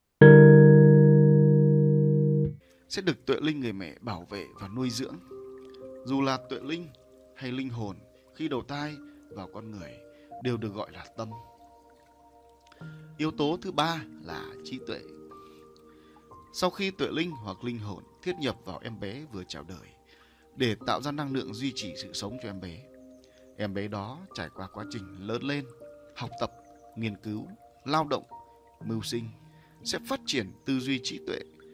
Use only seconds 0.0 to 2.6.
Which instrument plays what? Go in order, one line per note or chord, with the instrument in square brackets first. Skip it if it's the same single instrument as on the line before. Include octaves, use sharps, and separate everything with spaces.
[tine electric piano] D3 G3 E4 A#4 G#6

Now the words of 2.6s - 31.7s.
sẽ được tuệ linh người mẹ bảo vệ và nuôi dưỡng. Dù là tuệ linh hay linh hồn khi đầu thai vào con người đều được gọi là tâm. Yếu tố thứ ba là trí tuệ. Sau khi tuệ linh hoặc linh hồn thiết nhập vào em bé vừa chào đời để tạo ra năng lượng duy trì sự sống cho em bé, em bé đó trải qua quá trình lớn lên, học tập, nghiên cứu, lao động, mưu sinh sẽ phát triển tư duy trí tuệ,